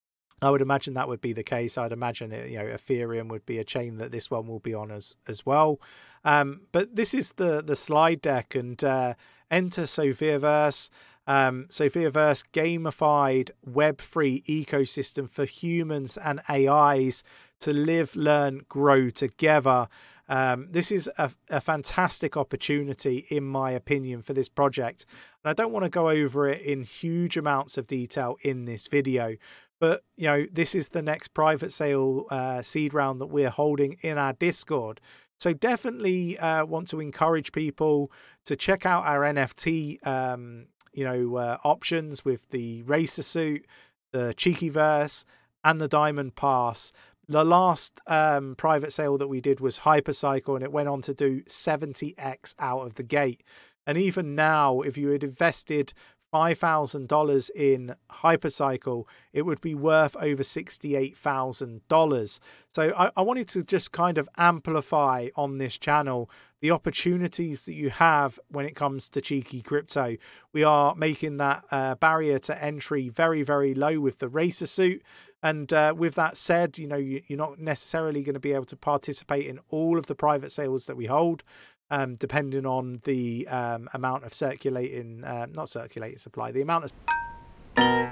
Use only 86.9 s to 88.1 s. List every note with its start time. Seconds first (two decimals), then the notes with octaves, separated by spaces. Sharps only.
87.08 A#5 G6
87.77 B2 A#4 A6 G7